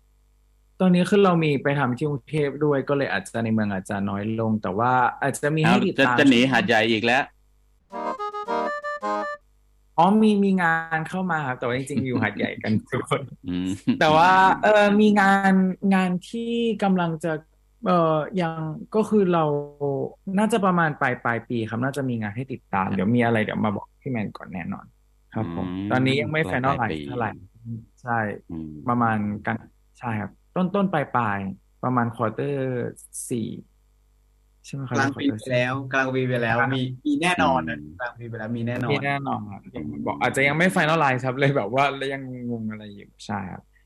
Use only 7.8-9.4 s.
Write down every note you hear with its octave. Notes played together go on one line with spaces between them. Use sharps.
G3 A#3 D#4
C5
G#4
G#4
G3 A#3 D#4 A#4
D5
D5
G#3 D#4 C5
D5